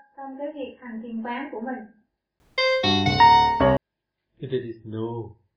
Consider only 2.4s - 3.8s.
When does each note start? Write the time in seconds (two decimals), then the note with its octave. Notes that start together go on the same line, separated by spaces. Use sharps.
2.58 C5
2.84 G2 F#4
3.06 D1 F#5
3.20 A#5
3.60 C2 C#5 F#7